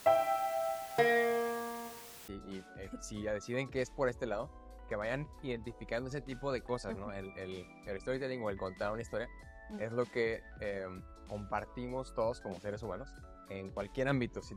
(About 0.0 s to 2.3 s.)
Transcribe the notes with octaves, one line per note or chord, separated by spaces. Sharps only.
E5 G5
A#3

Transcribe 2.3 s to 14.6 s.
y, y, eh, si ya deciden que es por este lado, que vayan identificando ese tipo de cosas, ¿no? El, el, el storytelling o el contar una historia. Es lo que eh, compartimos todos como seres humanos en cualquier ámbito. Si